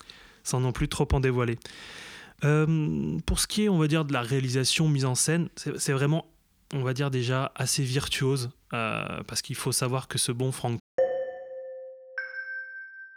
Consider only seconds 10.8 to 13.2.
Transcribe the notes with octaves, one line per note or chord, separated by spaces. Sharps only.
C5
G6